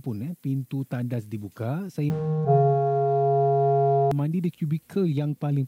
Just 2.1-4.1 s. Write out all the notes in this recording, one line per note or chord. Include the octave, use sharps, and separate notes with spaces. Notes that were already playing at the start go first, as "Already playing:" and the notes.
Already playing: D#3
C#3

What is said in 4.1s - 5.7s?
mandi di kubikel yang paling